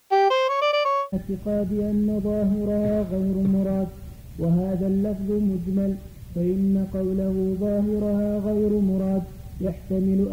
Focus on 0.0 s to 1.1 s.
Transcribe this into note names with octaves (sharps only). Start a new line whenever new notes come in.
G4
C5
C#5
D5
D5
C#5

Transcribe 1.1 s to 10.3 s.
اعتقاد أن ظاهرها غير مراد وهذا اللفظ مجمل فإن قوله ظاهرها غير مراد يحتمل